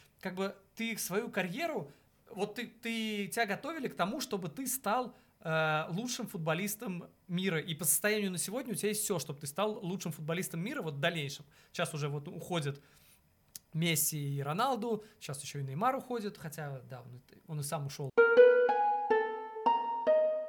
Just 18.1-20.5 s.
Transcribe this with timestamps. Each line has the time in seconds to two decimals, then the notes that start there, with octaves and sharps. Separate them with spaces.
18.17 A#4
18.37 B4
18.69 G#5
19.10 A4
19.66 A#5
20.07 D#5